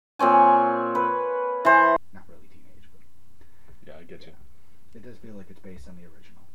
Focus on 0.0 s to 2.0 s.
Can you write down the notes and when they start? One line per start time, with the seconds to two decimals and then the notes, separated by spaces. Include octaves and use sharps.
0.19 A#2 C4 C#5 G#5
0.95 B4
1.65 E3 C5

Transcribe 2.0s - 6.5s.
Not really teenage, but yeah, I get you. it does feel like it's based on the original.